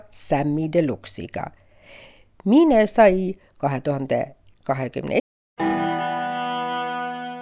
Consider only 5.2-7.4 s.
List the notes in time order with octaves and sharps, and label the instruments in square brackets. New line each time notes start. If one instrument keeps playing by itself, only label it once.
[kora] E3 G3 [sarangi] B3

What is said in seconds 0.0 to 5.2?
Sammy Deluxe'iga. Mine sai kahe tuhande kahekümne